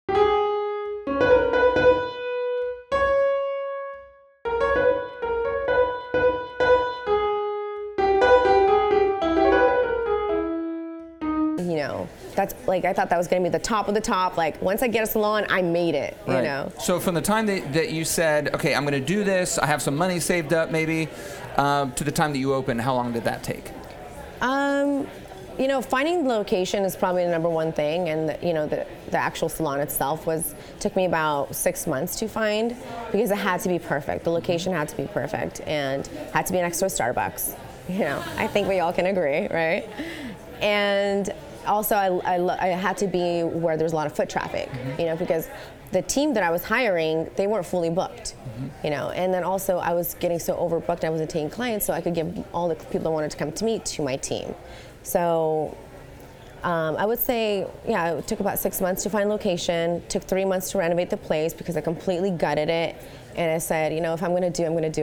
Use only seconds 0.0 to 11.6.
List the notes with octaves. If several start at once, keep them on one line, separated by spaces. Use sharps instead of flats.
G4
G#4
C#4
B4
A#4
B4
B4
C#5
A#4
C#5
B4
A#4
C#5
B4
B4
B4
G#4
G4
B4
G4
G#4
G4
E4
G4
C#5
B4
B4
A#4
G#4
E4
D#4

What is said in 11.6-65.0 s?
you know that's like i thought that was going to be the top of the top like once i get a salon i made it Right. you know So from the time that, that you said, okay, I'm going to do this, I have some money saved up maybe, um, to the time that you opened, how long did that take? Um, you know, finding the location is probably the number one thing, and the, you know, the, the actual salon itself was took me about six months to find because it had to be perfect. The location had to be perfect, and had to be next to a Starbucks. You know, I think we all can agree, right? And also, I, I, I had to be where there's a lot of foot traffic. You know, because the team that I was hiring, they weren't fully booked. You know, and then also I was getting so overbooked, I wasn't taking clients, so I could give all the people that wanted to come to me to my team. So um, I would say, yeah, it took about six months to find location. Took three months to renovate the place because I completely gutted it. And I said, you know, if I'm going to do, it, I'm going to do